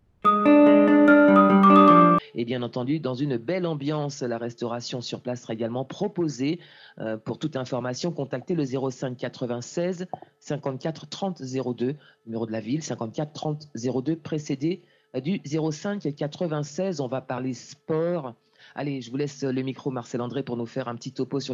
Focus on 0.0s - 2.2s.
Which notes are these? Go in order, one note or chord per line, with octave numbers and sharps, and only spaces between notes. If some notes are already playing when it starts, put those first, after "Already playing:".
G#3 D#6
D4
G#3
D4
D4 F6
G3
D#6
G3
D6
D4
D#6
F3 D6